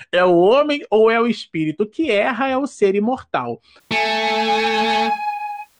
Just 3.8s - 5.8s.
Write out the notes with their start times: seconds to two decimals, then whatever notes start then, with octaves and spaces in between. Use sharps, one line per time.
3.91 A3 G#5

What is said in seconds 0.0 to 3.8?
É o homem ou é o espírito? O que erra é o ser imortal.